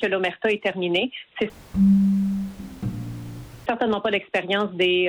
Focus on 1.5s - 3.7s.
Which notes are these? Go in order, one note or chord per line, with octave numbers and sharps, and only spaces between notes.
G3
C4
A#1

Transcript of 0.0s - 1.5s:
que l'omerta est terminée. C'est